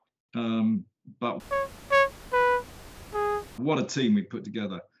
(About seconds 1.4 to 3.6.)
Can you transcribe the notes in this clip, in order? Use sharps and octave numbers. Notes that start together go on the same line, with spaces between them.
C#5
C#5
B4
G#4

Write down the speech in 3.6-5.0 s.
what a team we put together.